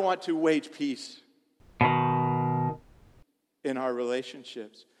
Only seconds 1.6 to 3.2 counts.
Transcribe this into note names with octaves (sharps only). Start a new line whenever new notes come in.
B2 D#3